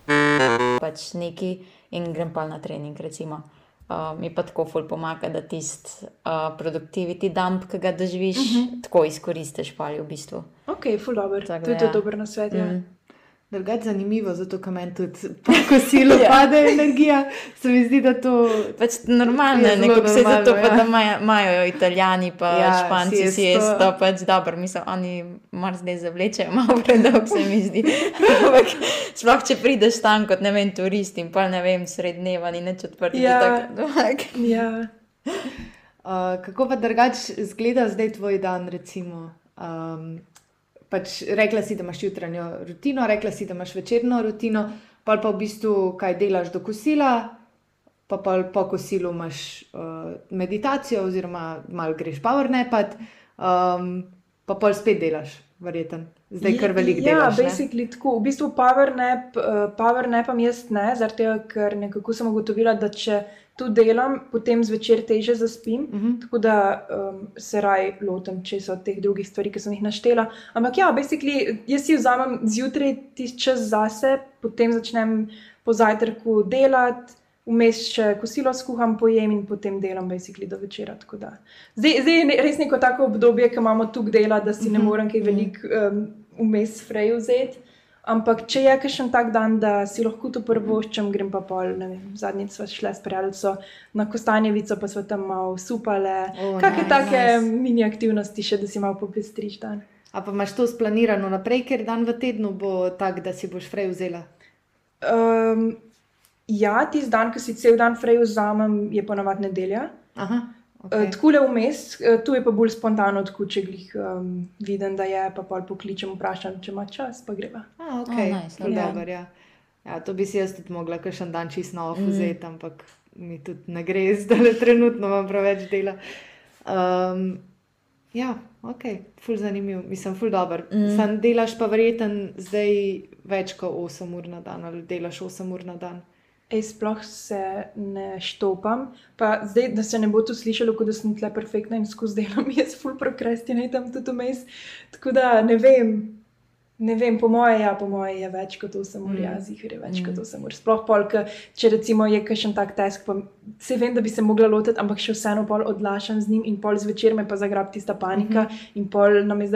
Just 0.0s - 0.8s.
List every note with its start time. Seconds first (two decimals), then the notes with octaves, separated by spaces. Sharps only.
0.09 D3
0.39 C3
0.48 A#2
0.58 B2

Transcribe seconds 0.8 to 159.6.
pač neki in grem pa na trening. Recimo. Uh, mi pa tako ful pomaga, da tisti uh, productivity dump, ki ga doživiš, uh -huh. tako izkoristiš pa ali v bistvu. ok, full dobro. Tako To je da to ja. dober nasvet. Ja. Drugače zanimivo, zato ker meni tudi po kosilu Ja. pade energija. Se mi zdi, da to Pač normalno Je je, zelo nekako se normalno, zato, pa, ja. da imajo- italijani, pa Ja, ja, španci siesto. siesto, pač dobro, mislim, oni mar zdaj zavlečejo malo predolg, se mi zdi. Ampak sploh, če prideš tam kot, ne vem, turist in pa ne vem, sred dneva ni nič odprti. Ja. tako, Ja. Uh, kako pa drugače izgleda zdaj tvoj dan? Recimo, um, pač rekla si, da imaš jutranjo rutino, rekla si, da imaš večerno rutino, pa pa v bistvu kaj delaš do kosila, pa pa po kosilu imaš uh, meditacijo, oziroma malo greš power napat, um, pa pol spet delaš. Verjeten. Zdaj kar veliko Ja, delaš. ne? basically tako. V bistvu powernap, uh, powernapam jaz ne, zaradi tega, ker nekako sem ugotovila, da če tu delam, potem zvečer teže zaspim. Mhm. Tako da um, se raj lotim česa od teh drugih stvari, ki sem jih naštela. Ampak ja, basically, jaz si vzamem zjutraj tisti čas zase, potem začnem po zajtrku delati. Vmes še kosilo skuham, pojem in potem delam basically do večera. Zdaj, zdaj je ne- res neko tako obdobje, ki imamo tu dela, da si ne Mhm. morem kaj veliko um, vmes freju vzeti. Ampak če je kakšen tak dan, da si lahko to prvoščem, grem pa pol, ne vem, zadnjič smo šli s prijateljico na Kostanjevico, pa smo tam malo supale. O, Kakšne nice, take nice. mini aktivnosti še, da si malo popestriš dan. A pa imaš to splanirano naprej, ker dan v tednu bo tak, da si boš frej vzela. Um, ja, tisti dan, ki si cel dan frej vzamem, je ponavadi nedelja. Aha, Okay. okay. Tako le vmes, eh, tu je pa bolj spontano, tako če glih um, vidim, da je, pa pol pokličem, vprašam, če ima čas, pa greva. A, ok, O, nice, ja. dober, ja. ja. To bi si jaz tudi mogla, kakšen dan čist na off vzeti, ampak mi tudi ne gre, zdaj trenutno imam preveč dela. Um, ja, ok, ful zanimiv, mislim, ful dober. Mm. Sam delaš pa verjeten zdaj več kot 8 ur na dan ali delaš 8 ur na dan. Ej, sploh se ne štopam. Pa zdaj, da se ne bo to slišalo, kot da sem tle perfektna in skozi delam, jaz full prokrastinatam tudi vmes. Tako da ne vem. Ne vem, po moje, ja, po moje je več kot 8 ur, Mm. ja, zihar je več mm. kot 8 ur. Sploh pol, ke, če recimo je kakšen tak task, pa se vem, da bi se mogla lotiti, ampak še vseeno pol odlašam z njim in pol zvečer me pa zagrab tista panika mm -hmm. in pol namesto,